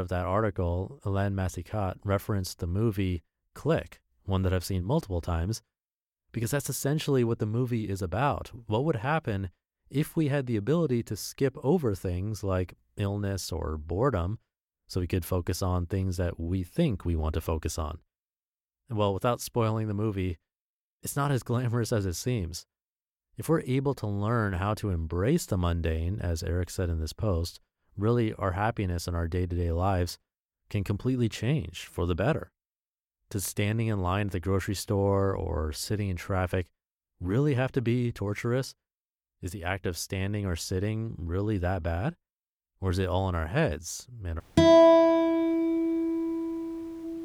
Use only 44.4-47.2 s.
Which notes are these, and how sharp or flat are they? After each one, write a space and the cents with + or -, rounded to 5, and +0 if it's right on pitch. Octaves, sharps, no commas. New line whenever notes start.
E4 +0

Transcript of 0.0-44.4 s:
of that article, Alain Massicat, referenced the movie Click, one that I've seen multiple times, because that's essentially what the movie is about. What would happen if we had the ability to skip over things like illness or boredom so we could focus on things that we think we want to focus on. Well, without spoiling the movie, it's not as glamorous as it seems. If we're able to learn how to embrace the mundane, as Eric said in this post, really our happiness in our day to day lives can completely change for the better. Does standing in line at the grocery store or sitting in traffic really have to be torturous? Is the act of standing or sitting really that bad? Or is it all in our heads and